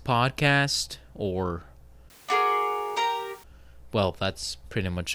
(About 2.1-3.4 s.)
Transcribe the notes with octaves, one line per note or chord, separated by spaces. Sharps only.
D4 F#4 G#4 A#4
G4 A#4 A#5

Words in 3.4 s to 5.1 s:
well, that's pretty much